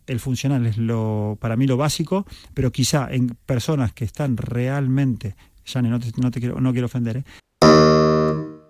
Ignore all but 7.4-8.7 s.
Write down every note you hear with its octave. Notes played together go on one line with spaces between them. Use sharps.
D#2